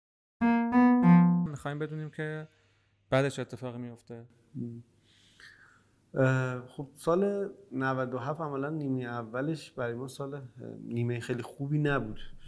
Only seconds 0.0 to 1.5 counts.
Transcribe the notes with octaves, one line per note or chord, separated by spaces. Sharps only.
A#3
B3
F3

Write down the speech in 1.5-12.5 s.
می‌خوایم بدونیم که بعدش اتفاقی میفته خب سال 97 عملا نیمه اولش برای ما سال نیمه خیلی خوبی نبود.